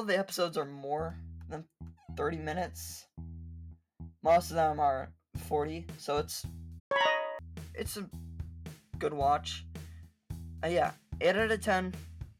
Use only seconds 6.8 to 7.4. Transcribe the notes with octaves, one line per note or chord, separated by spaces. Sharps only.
C#5 D#5 A#5 B5